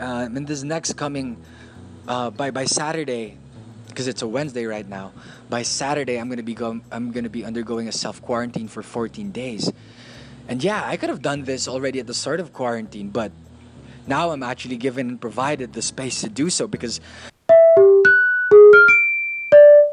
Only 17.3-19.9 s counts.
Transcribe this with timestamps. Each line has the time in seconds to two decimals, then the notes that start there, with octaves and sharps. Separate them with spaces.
17.49 E5
17.77 G4
18.05 F#6
18.51 G#4
18.73 F6
18.88 D7
19.52 D5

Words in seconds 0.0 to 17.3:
Uh, in this next coming uh, by by Saturday, because it's a Wednesday right now. By Saturday, I'm gonna be go- I'm gonna be undergoing a self quarantine for 14 days. And yeah, I could have done this already at the start of quarantine, but now I'm actually given and provided the space to do so because,